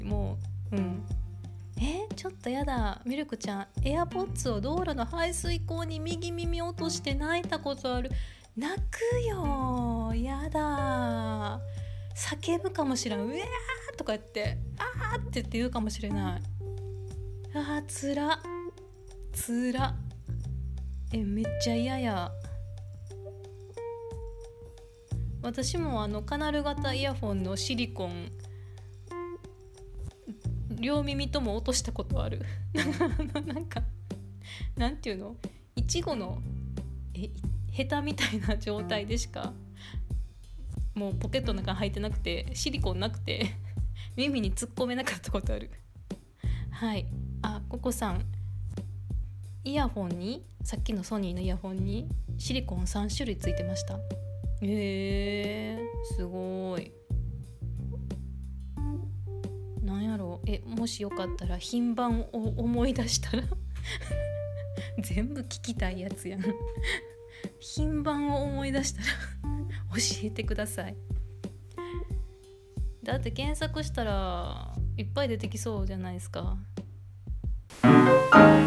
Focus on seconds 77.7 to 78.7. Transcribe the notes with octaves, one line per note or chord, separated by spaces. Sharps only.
B2 D3
C5
D#2 G#3 C#4 D#4 D#6 F6